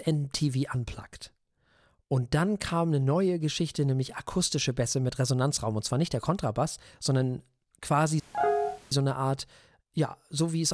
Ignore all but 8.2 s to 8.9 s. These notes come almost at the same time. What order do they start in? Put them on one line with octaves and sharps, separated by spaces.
G#5 F5 F#5 G#4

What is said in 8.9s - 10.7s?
so eine Art ja, so wie es